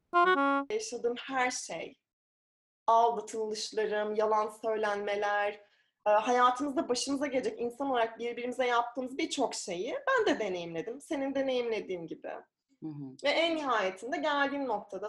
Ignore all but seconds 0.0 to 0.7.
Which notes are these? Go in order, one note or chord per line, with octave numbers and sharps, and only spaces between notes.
F4
F#4
C#4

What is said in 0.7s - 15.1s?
yaşadığım her şey, aldatılışlarım, yalan söylenmeler, e, hayatımızda başımıza gelecek insan olarak birbirimize yaptığımız birçok şeyi ben de deneyimledim. Senin deneyimlediğin gibi. Hı hı. Ve en nihayetinde geldiğim noktada